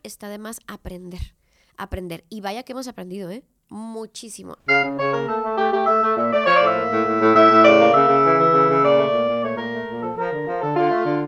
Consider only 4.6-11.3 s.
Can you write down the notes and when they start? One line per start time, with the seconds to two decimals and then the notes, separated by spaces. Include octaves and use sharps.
4.69 C#3 F5
4.83 C#3
4.98 C#3 C#5
5.13 A#3 A#4
5.28 A3 A4
5.43 A3
5.57 A3 G4
5.72 A3 G4
5.87 A3 E5
6.02 A3
6.16 A#2 E5
6.31 A3 D5
6.46 F3 C#5
6.57 A2 D5
6.66 E5
6.76 A#3
6.91 A2
7.06 A2
7.20 A2
7.35 A2 E5
7.50 A2
7.65 C#3 D5
7.80 A#3
7.94 C#3 E5
8.09 C#3
8.24 E3
8.39 E3
8.53 C#3
8.69 C#3
8.83 A#2 D5
8.98 A3
9.13 A#2
9.28 A#2
9.43 A3 C#5
9.57 A#2 A#4
9.72 A3
9.87 A#2
10.01 F3 A4
10.17 F3 A#4
10.31 D3
10.46 F3
10.61 D3 A4
10.75 D3 F4
10.91 A3
11.05 D3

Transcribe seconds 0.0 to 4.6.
está de más aprender. Aprender. Y vaya que hemos aprendido, ¿eh? Muchísimo.